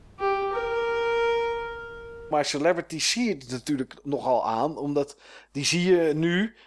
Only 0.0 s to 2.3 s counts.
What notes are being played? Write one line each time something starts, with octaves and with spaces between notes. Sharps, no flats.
G4
A#4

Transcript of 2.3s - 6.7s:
Maar celebrities zie je het natuurlijk nogal aan. Omdat die zie je nu.